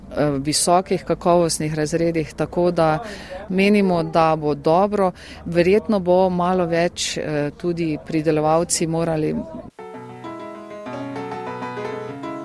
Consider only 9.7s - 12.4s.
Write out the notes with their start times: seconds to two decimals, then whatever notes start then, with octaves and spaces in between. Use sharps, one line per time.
9.79 F#3 A4
9.94 B2
10.09 F#3
10.24 G#3 E4
10.39 G#3 E4
10.55 G#3
10.70 G#3
10.86 B2
10.93 C#4
11.01 B2
11.16 F#3 A4
11.31 F#3 A4
11.46 B2 B4
11.62 B2 B4
11.77 G#3 G#4
11.85 A4
11.92 B2
12.08 C#3
12.23 G#3 E4